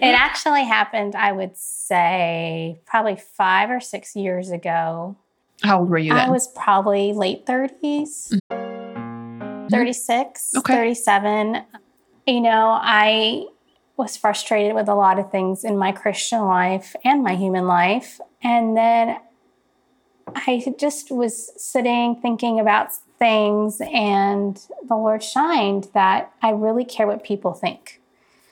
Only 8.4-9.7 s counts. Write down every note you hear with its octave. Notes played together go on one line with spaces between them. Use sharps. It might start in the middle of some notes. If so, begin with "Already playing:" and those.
G3 A#3 C#5 F5
A#2
G#3 C4